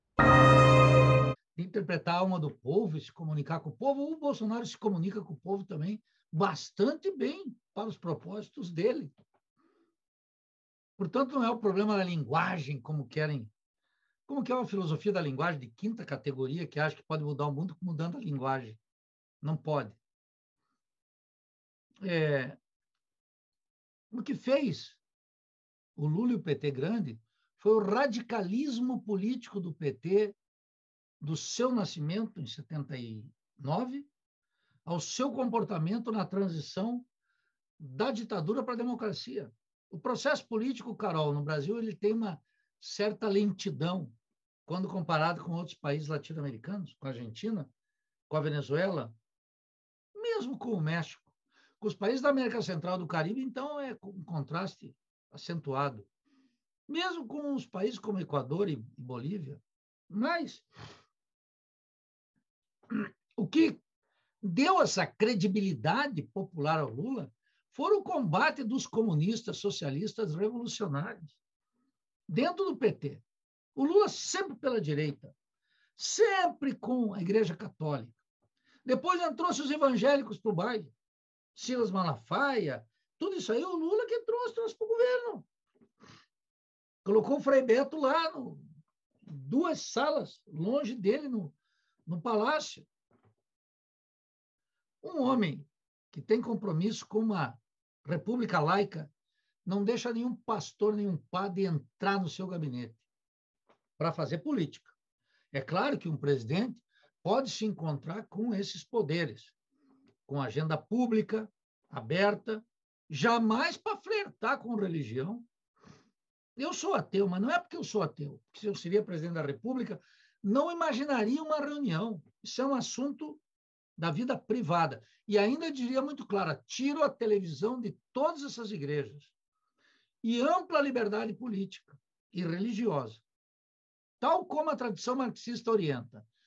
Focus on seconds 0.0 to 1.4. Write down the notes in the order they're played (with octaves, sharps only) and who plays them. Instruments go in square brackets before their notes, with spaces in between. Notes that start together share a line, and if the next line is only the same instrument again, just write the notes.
[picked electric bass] D2 C3 [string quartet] C5 D#5 [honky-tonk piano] D#6 A#6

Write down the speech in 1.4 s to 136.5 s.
interpretar a alma do povo se comunicar com o povo, o Bolsonaro se comunica com o povo também bastante bem para os propósitos dele. Portanto, não é o problema da linguagem, como querem, como que é uma filosofia da linguagem de quinta categoria que acha que pode mudar o mundo mudando a linguagem. Não pode. É, o que fez o Lula e o PT grande foi o radicalismo político do PT do seu nascimento, em 79, ao seu comportamento na transição da ditadura para a democracia. O processo político, Carol, no Brasil, ele tem uma certa lentidão quando comparado com outros países latino-americanos, com a Argentina, com a Venezuela, mesmo com o México. Com os países da América Central do Caribe, então, é um contraste acentuado. Mesmo com os países como Equador e Bolívia. Mas o que deu essa credibilidade popular ao Lula foi o combate dos comunistas socialistas revolucionários dentro do PT. O Lula sempre pela direita, sempre com a Igreja Católica. Depois entrou-se os evangélicos para o baile. Silas Malafaia, tudo isso aí, o Lula que trouxe, trouxe para o governo. Colocou o Frei Beto lá, no, duas salas longe dele, no, no palácio. Um homem que tem compromisso com uma república laica não deixa nenhum pastor, nenhum padre entrar no seu gabinete para fazer política. É claro que um presidente pode se encontrar com esses poderes, com agenda pública aberta, jamais para flertar com religião. Eu sou ateu, mas não é porque eu sou ateu, porque se eu seria presidente da República, não imaginaria uma reunião. Isso é um assunto da vida privada. E ainda diria muito clara: tiro a televisão de todas essas igrejas. E ampla liberdade política e religiosa. Tal como a tradição marxista orienta.